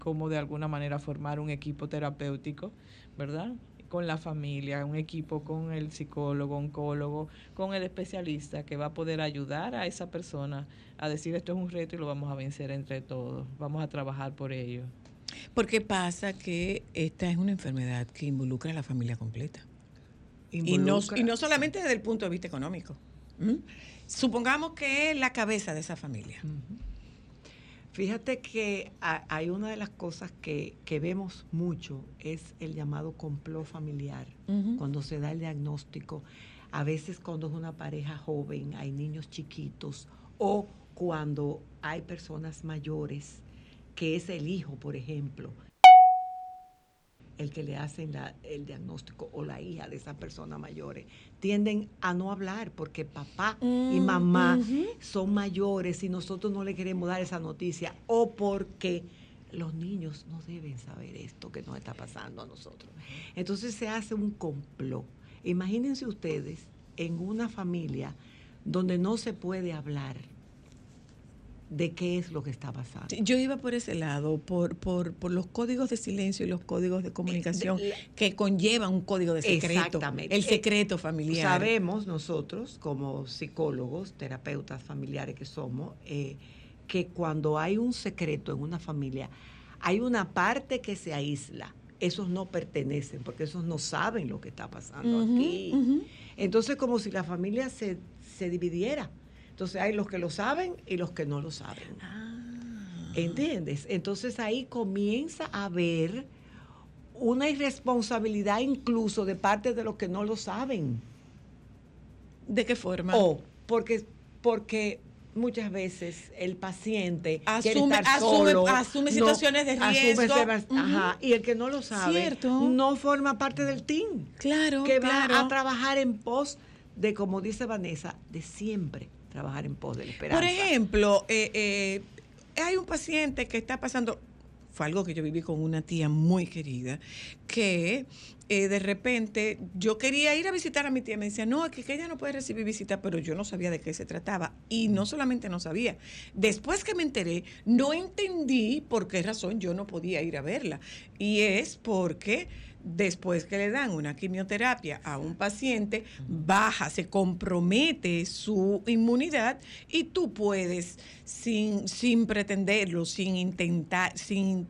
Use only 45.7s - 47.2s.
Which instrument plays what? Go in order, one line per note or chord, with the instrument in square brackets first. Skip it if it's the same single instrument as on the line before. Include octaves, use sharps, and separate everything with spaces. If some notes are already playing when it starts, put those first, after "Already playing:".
[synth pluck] F#5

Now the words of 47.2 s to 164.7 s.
el que le hacen la- el diagnóstico, o la hija de esas personas mayores, tienden a no hablar porque papá y Mm, mamá son mayores y nosotros no le queremos dar esa noticia, o porque los niños no deben saber esto que nos está pasando a nosotros. Entonces se hace un complot. Imagínense ustedes en una familia donde no se puede hablar de qué es lo que está pasando. Yo iba por ese lado, por, por, por los códigos de silencio y los códigos de comunicación de- que conllevan un código de secreto. Exactamente. El Eh, secreto familiar. Sabemos nosotros, como psicólogos, terapeutas familiares que somos, eh, que cuando hay un secreto en una familia, hay una parte que se aísla. Esos no pertenecen, porque esos no saben lo que está pasando aquí. ujú. Entonces, como si la familia se, se dividiera. Entonces, hay los que lo saben y los que no lo saben. Ah. ¿Entiendes? Entonces ahí comienza a haber una irresponsabilidad incluso de parte de los que no lo saben. ¿De qué forma? O porque, porque muchas veces el paciente Asume- estar asume- solo, asume situaciones de asume riesgo. ajá, y el que no lo sabe Cierto. no forma parte del team Claro, que va a trabajar en pos de, como dice Vanessa, de siempre trabajar en pos de la esperanza. Por ejemplo, eh, eh, hay un paciente que está pasando, fue algo que yo viví con una tía muy querida, que eh, de repente yo quería ir a visitar a mi tía, me decía, no, es que, que ella no puede recibir visita, pero yo no sabía de qué se trataba. Y no solamente no sabía, después que me enteré, no entendí por qué razón yo no podía ir a verla. Y es porque después que le dan una quimioterapia a un paciente, baja, se compromete su inmunidad y tú puedes, sin, sin pretenderlo, sin intentar, sin